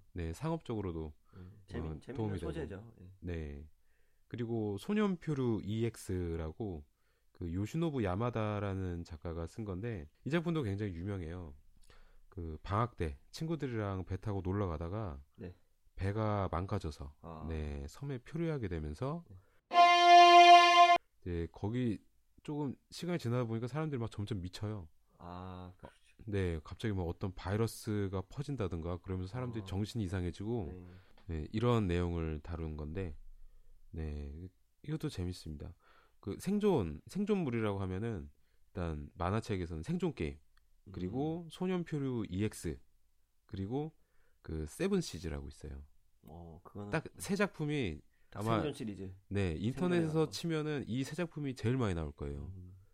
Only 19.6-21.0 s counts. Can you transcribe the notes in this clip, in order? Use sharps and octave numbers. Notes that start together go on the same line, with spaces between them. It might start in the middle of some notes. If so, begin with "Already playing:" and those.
F4